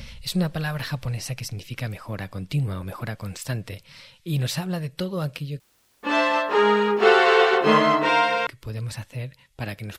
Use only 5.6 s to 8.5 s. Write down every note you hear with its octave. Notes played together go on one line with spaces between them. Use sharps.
D4 C5 E5 A5
G#3 G#4 A#4
F#4 G4 A4 C5 F5 F#5
D3 D#3 A3 E5 C6
A#4 C5 F5